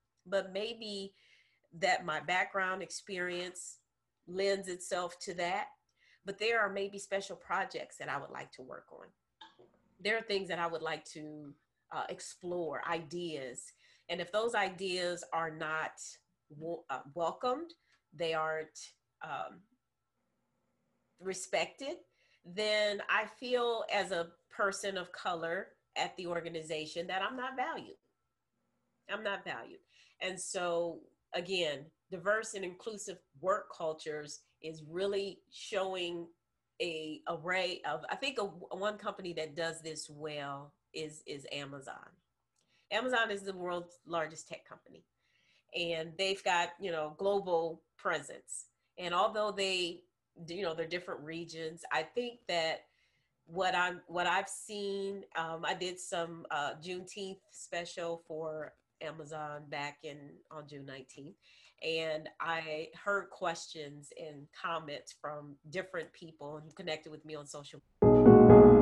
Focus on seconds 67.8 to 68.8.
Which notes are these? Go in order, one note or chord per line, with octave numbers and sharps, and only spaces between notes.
B1 G#4
A#2 G#3 F#4
B1 G#4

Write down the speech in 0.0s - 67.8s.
but maybe that my background experience lends itself to that. But there are maybe special projects that I would like to work on. There are things that I would like to uh, explore, ideas. And if those ideas are not w- uh, welcomed, they aren't um, respected, then I feel as a person of color at the organization that I'm not valued. I'm not valued. And so again, diverse and inclusive work cultures is really showing a array of i think a, one company that does this well is is amazon amazon is the world's largest tech company and they've got you know global presence and although they you know they're different regions i think that what i'm what i've seen um, i did some uh, juneteenth special for Amazon back in on June 19th. And I heard questions and comments from different people who connected with me on social